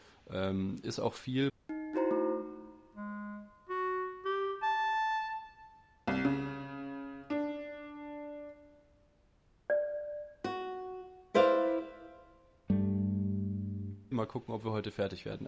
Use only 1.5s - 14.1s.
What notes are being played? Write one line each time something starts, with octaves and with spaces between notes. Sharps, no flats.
D#4
D#4 E4 F#4 C5 A#5
A3
G#3
F#4
G4
A5
C2
C#3
D4
D5
F#4
E4 B4 C5 D5 F5
G2 G3 A3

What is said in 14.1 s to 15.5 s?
Mal gucken, ob wir heute fertig werden.